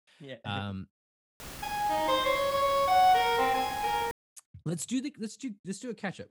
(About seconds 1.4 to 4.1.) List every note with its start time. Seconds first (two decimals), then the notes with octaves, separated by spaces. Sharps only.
1.62 G#5
1.89 D#4
2.08 C5
2.25 C#5
2.51 C#5
2.87 F#5
3.14 A#4
3.38 C4
3.54 G#5
3.83 A#4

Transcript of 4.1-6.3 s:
let's do the let's do let's do a catch up.